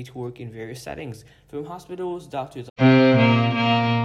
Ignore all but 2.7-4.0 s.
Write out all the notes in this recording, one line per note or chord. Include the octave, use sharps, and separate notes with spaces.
C3 C4
A#2 A#3
A#2 A#3